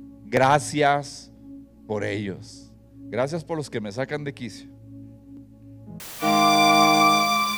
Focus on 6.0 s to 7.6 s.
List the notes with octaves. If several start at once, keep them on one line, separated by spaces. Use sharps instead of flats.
D#3 G#3 F5 D6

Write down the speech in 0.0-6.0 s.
gracias por ellos. Gracias por los que me sacan de quicio.